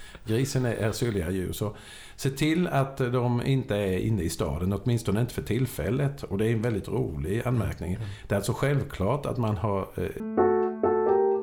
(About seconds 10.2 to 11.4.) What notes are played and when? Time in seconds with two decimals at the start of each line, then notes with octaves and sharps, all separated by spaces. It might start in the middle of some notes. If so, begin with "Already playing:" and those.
Already playing: A3
10.37 F#4 A4
10.83 F#4 A4
11.06 G4 A#4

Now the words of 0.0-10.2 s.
Grisen är, är sörliga djur. Så se till att de inte är inne i staden, åtminstone inte för tillfället. Och det är en väldigt rolig anmärkning. Det är alltså självklart att man har eh,